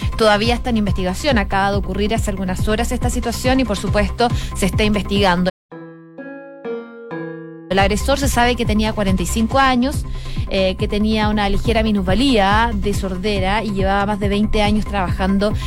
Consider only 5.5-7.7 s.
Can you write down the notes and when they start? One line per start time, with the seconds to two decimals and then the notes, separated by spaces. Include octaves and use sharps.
5.72 E3
6.18 C#4
6.65 A#3
7.11 E3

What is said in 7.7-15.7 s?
El agresor se sabe que tenía 45 años, eh, que tenía una ligera minusvalía de sordera y llevaba más de 20 años trabajando